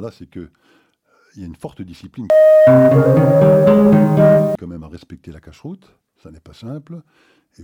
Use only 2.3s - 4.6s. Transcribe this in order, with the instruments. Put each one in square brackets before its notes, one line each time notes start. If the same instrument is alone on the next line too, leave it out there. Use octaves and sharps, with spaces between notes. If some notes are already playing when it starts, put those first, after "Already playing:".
Already playing: [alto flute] D#5
[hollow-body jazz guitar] C3
[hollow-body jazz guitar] C#3 [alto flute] A#4
[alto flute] C5
[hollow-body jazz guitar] D#3 [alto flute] C#5
[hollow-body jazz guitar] G3
G#3
D#3
[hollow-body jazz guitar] G3 [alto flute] D#5